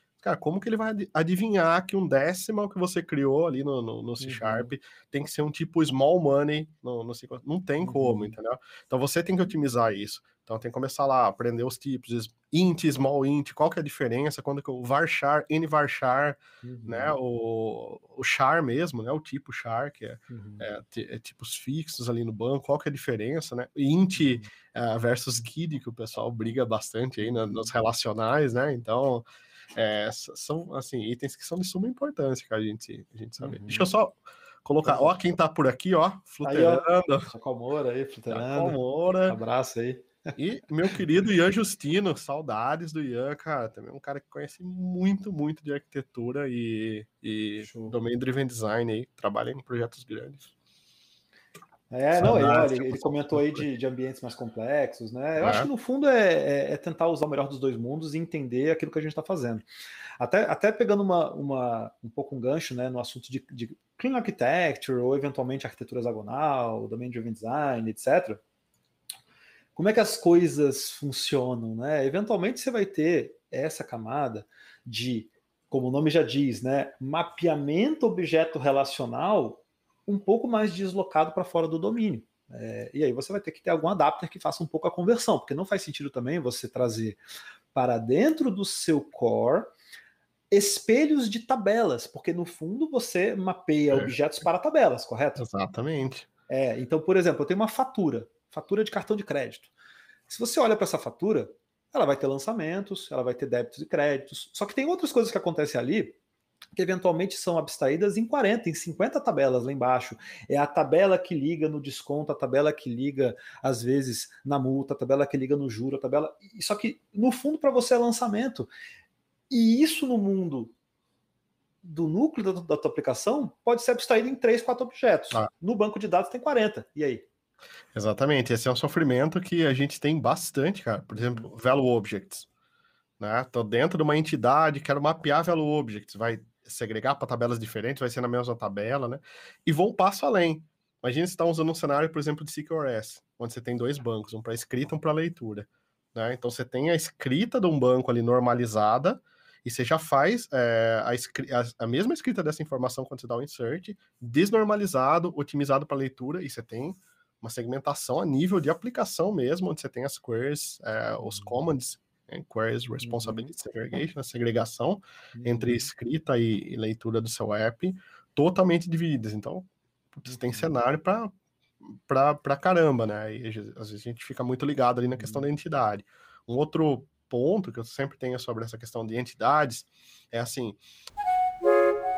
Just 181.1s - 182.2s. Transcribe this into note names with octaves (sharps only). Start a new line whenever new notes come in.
G#5
F#5
F4 G#4 C#5
F#5